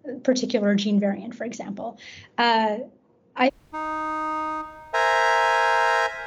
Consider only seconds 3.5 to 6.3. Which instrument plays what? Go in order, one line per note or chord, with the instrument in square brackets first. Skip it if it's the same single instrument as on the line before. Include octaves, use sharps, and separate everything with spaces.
[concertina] D#4
A#4 C5 E5 G#5 A#5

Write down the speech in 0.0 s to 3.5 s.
particular gene variant, for example. Uh, I